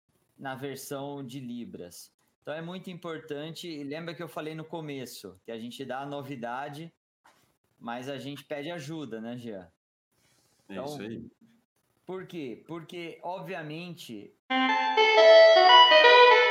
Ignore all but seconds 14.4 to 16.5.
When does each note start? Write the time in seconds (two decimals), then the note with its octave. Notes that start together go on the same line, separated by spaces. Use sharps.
14.50 C4
14.69 A5
14.97 A4
15.17 E5
15.56 F#4
15.69 B5
15.91 D#5
16.04 B4
16.30 A4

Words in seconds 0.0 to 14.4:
na versão de Libras. Então é muito importante, e lembra que eu falei no começo, que a gente dá a novidade, mas a gente pede ajuda, né, Jean? Então, é isso aí. Por quê? Porque, obviamente,